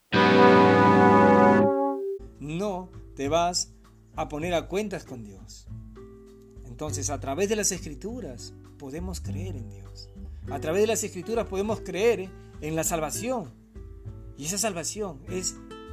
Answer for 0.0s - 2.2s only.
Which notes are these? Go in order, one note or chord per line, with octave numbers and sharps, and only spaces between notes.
G#2 F#3 B3 C#4 G4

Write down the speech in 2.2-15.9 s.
No te vas a poner a cuentas con Dios. Entonces, a través de las escrituras podemos creer en Dios. A través de las escrituras podemos creer en la salvación. Y esa salvación es